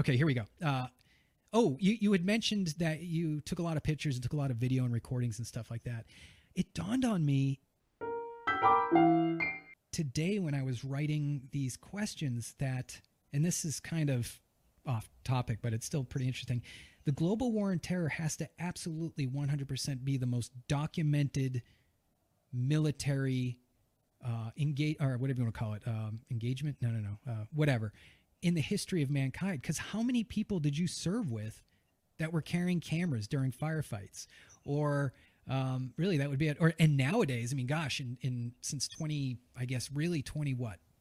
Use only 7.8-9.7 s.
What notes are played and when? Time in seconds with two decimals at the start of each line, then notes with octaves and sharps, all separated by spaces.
8.01 A#4
8.47 E6 G6 B6
8.62 A#4 G5 B5 D6
8.91 E3 F5
9.40 C7 D7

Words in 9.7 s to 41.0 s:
today when I was writing these questions that, and this is kind of off topic, but it's still pretty interesting. The global war on terror has to absolutely 100% be the most documented military uh, engage or whatever you want to call it, um, engagement. No, no, no, uh, whatever, in the history of mankind. Because how many people did you serve with that were carrying cameras during firefights, or um, really that would be it. Or and nowadays, I mean, gosh, in in since 20, I guess really 20 what